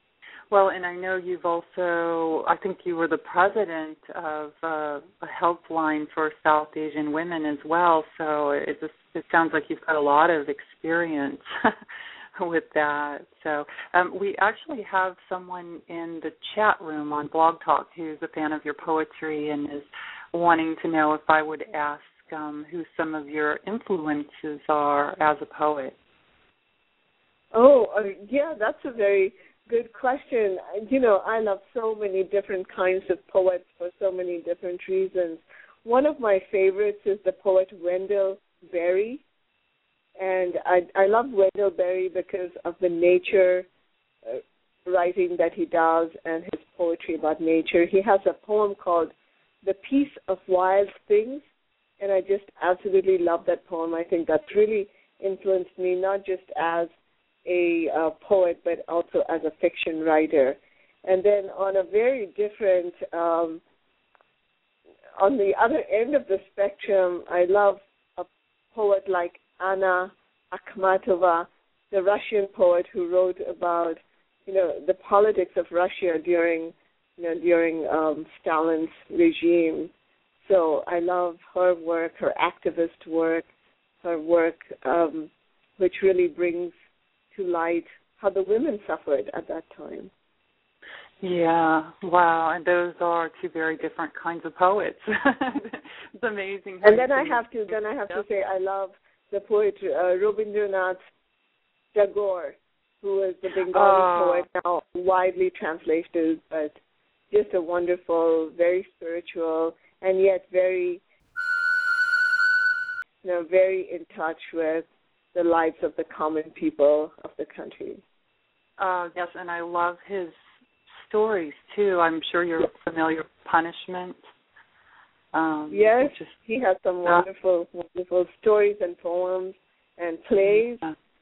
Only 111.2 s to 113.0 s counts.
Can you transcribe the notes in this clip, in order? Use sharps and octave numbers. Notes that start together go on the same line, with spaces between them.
F6 F#6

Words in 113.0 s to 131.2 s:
you know, very in touch with the lives of the common people of the country. Uh, yes, and I love his stories too. I'm sure you're familiar with Punishment. Um, yes, he has some wonderful, uh, wonderful stories and poems and plays uh,